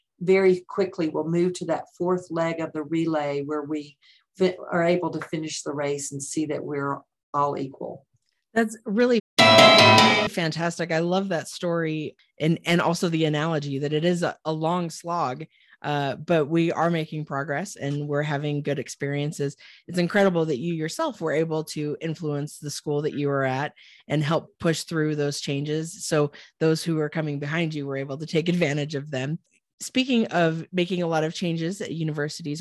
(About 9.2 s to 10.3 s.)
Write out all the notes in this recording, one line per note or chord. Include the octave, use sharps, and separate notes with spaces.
A2 E5
G#3 E5
A2
G#3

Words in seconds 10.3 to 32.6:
fantastic. I love that story and and also the analogy that it is a, a long slog, uh, but we are making progress and we're having good experiences. It's incredible that you yourself were able to influence the school that you were at and help push through those changes. So those who are coming behind you were able to take advantage of them. Speaking of making a lot of changes at universities